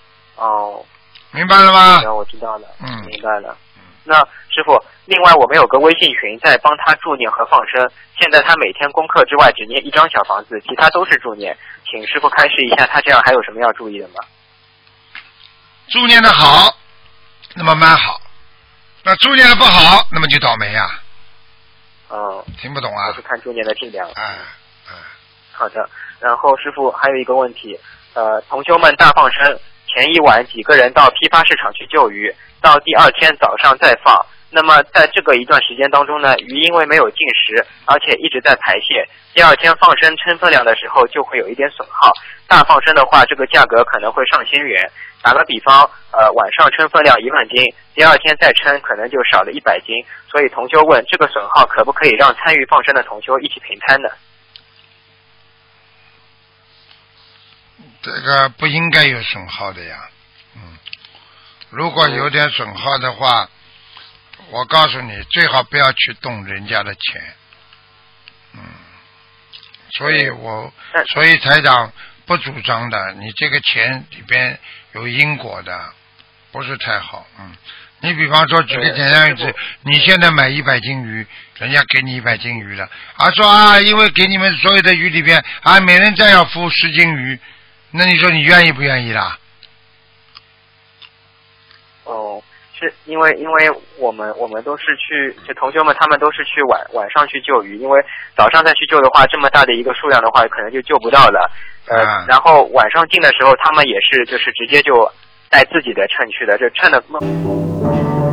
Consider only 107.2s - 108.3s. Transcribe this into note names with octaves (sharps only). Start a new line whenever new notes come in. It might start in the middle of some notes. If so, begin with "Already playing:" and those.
Already playing: G1 G2 E3
G1 G2 E3
E2 D3 A3
D3